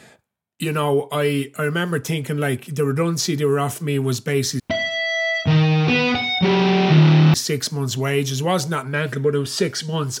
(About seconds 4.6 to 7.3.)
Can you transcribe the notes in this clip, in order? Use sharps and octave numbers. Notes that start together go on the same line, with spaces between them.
E5
D#3
B3
F#5
F#3 G4
D#3 F4